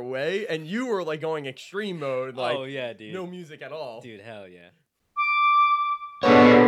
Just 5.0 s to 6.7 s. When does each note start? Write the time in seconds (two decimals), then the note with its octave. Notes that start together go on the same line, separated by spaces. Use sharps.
5.17 D6
6.23 B2 D3 B3 G4 G#4 C#5 C#6